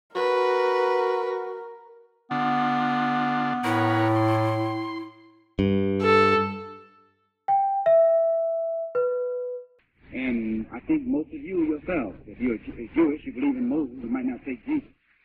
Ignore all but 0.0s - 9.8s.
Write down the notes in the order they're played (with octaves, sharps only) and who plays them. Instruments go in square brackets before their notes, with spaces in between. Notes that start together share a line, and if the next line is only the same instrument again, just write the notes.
[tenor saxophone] F#4 [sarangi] A#4 [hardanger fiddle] B4
[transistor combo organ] D3 D4 F4 [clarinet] B3
[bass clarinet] A2 [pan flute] E4 [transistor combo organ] A#4 B4 C#5
[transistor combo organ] C6
[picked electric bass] G2
[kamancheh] A4
[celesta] G5
E5
B4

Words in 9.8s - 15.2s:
and I think most of you yourselves, if you're Jewish, you believe in Moses, you might not take Jesus.